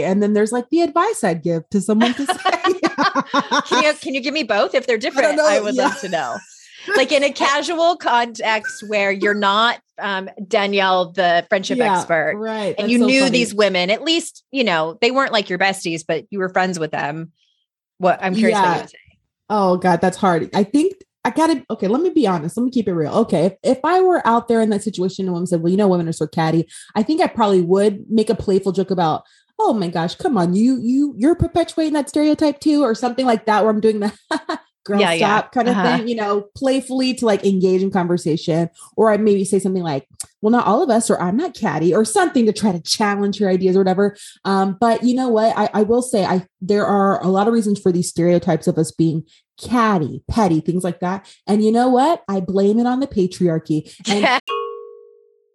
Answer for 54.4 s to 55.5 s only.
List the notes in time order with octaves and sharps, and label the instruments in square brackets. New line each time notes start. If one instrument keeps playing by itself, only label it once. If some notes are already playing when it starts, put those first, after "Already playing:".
[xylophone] G#4 A#4 C#6 D#7 F7